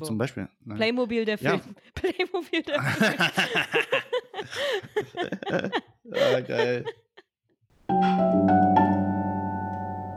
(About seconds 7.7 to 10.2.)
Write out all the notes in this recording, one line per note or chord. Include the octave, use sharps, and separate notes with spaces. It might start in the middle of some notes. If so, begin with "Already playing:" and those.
F#3 G5
E5
G2
F#5
G2 A5